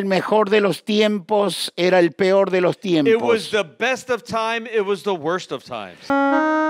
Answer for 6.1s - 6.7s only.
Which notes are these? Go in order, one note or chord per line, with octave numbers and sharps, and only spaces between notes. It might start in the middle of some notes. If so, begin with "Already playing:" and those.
Already playing: C#4
D#4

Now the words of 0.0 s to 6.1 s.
mejor de los tiempos, era el peor de los It was tiempos. the best of time, it was the worst of times.